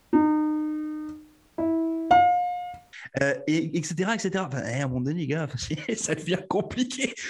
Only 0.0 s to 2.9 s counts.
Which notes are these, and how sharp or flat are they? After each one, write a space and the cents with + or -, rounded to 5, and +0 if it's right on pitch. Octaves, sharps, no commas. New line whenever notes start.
D#4 -30
E4 -15
F5 +35